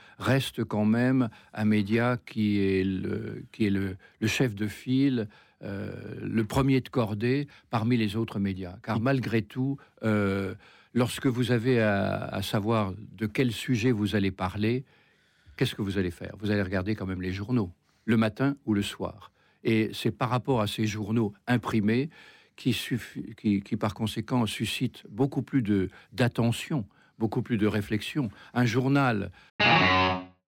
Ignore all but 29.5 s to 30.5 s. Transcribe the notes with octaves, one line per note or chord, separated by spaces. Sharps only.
G#3
A#2
E3
F#3
F#2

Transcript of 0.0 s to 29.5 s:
reste quand même un média qui est le, chef de file le premier de cordée parmi les autres médias. Car malgré tout, euh, lorsque vous avez à, savoir de quel sujet vous allez parler, qu'est-ce que vous allez faire? Vous allez regarder quand même les journaux, le matin ou le soir. Et c'est par rapport à ces journaux imprimés qui, qui, qui par conséquent suscitent beaucoup plus d'attention, beaucoup plus de réflexion. Un journal